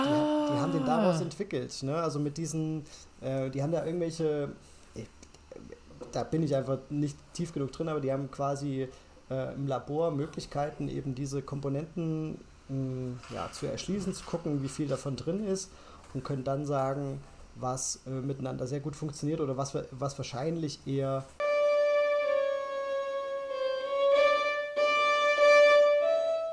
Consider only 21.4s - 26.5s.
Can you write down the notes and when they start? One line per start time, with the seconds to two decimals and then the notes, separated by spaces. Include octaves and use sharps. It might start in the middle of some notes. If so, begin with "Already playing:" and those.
Already playing: D5
22.24 C#5
23.51 C5
23.82 C#5
24.13 D5
24.77 D5
25.39 D5
26.02 E5